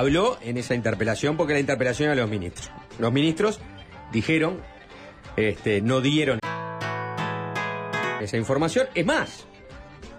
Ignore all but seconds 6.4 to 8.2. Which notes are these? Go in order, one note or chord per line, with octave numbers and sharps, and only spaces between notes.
A2 E3 A3 E4
A2 E3 A3 F#4
A2 E3 G#3 A4
A2 E3 G#3 G#4
B2 A3 G#4
F#4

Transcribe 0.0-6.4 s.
habló en esa interpelación, porque la interpelación era a los ministros. Los ministros dijeron, este, no dieron